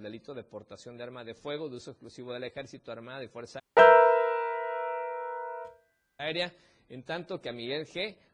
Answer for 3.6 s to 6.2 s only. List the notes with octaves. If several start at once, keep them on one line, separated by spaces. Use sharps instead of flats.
A#4 B4 E5 A#5 E6 G6